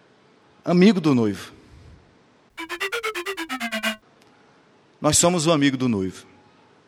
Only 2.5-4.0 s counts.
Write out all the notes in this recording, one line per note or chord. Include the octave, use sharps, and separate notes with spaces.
E4
F4
G4
A#4
A4
F4
G4
E4
C4
A#3
A3
A3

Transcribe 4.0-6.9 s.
Nós somos o amigo do noivo.